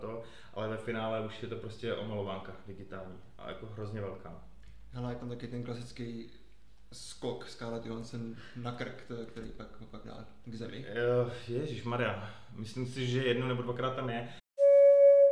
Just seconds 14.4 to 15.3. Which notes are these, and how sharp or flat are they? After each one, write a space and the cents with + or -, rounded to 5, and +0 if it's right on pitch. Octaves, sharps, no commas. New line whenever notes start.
C#5 +20